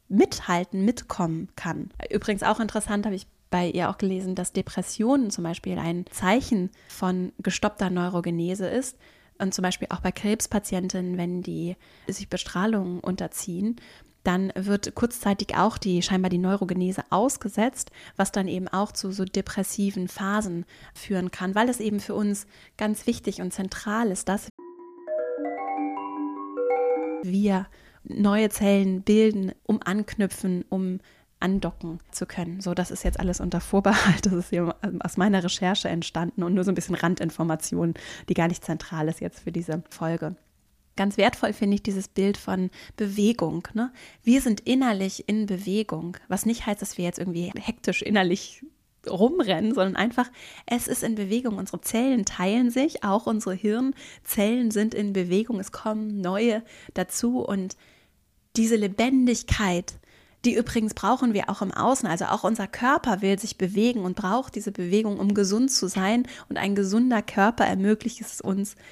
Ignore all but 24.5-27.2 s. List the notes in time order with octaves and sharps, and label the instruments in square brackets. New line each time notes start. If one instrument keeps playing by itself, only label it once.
[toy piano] F4
F4
F4
D#5
B4 D5
D4
F5
G4 G5
G5
D4 G#5
G4 B5
D4
G4
B4
G5
B4 G#5
G#5
D#4
G#5